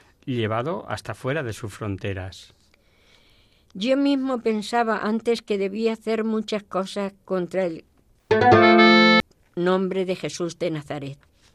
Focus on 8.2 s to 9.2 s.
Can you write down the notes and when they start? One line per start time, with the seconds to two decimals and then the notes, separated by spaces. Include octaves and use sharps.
8.31 A3
8.41 B3
8.52 F3 A3
8.62 A4
8.78 A4